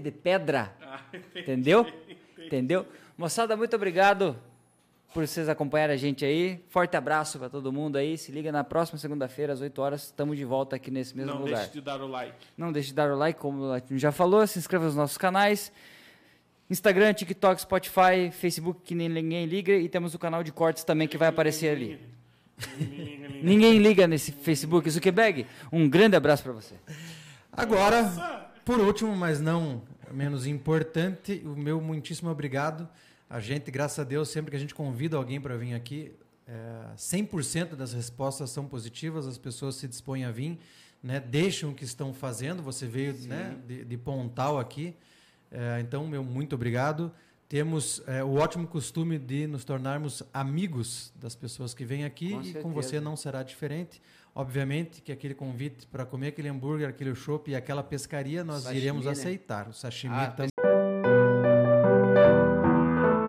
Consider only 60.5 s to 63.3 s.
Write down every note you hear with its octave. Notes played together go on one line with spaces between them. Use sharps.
B4
G3 D5
B2 B4
B2 D5
D5
G3 B4
B4
D5
E2 B4
E2
B4
A3 A4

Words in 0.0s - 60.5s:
de pedra. Ah, Entendeu? Entendeu? Moçada, muito obrigado por vocês acompanharem a gente aí. Forte abraço pra todo mundo aí. Se liga na próxima segunda-feira, às 8 horas. Estamos de volta aqui nesse mesmo Não lugar. deixe de dar o like. Não deixe de dar o like, como a gente já falou. Se inscreva nos nossos canais. Instagram, TikTok, Spotify, Facebook, que nem ninguém liga. E temos o canal de cortes também que vai aparecer ali. Ninguém liga nesse Facebook. Zuckerberg, um grande abraço para você. Agora, por último, mas não menos importante, o meu muitíssimo obrigado. A gente, graças a Deus, sempre que a gente convida alguém para vir aqui, é, 100% das respostas são positivas, as pessoas se dispõem a vir, né, deixam o que estão fazendo. Você veio né, de, de Pontal aqui, é, então, meu muito obrigado. Temos é, o ótimo costume de nos tornarmos amigos das pessoas que vêm aqui Com e com certeza. você não será diferente. Obviamente que aquele convite para comer aquele hambúrguer, aquele chopp e aquela pescaria nós Sashimi, iremos né? aceitar. O sashimi Ah, também.